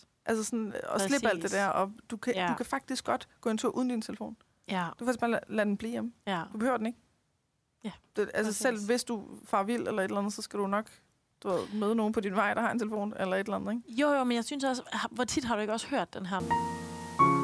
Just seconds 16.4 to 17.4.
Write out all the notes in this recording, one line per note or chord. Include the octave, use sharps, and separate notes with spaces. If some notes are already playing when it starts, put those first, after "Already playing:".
Already playing: F2 E3 A#3
A#5
C#3 F3 C#6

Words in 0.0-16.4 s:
Præcis. Altså sådan, og slip alt det Præcis. der, og du kan, ja. Du kan faktisk godt gå en tur uden din telefon. Ja, Du kan faktisk bare lade, lade den blive hjemme. ja. Du behøver den ikke. Ja, Det, altså præcis. selv hvis du far vild eller et eller andet, så skal du nok du ved, møde nogen på din vej, der har en telefon eller et eller andet, ikke? Jo, jo, men jeg synes også, hvor tit har du ikke også hørt den her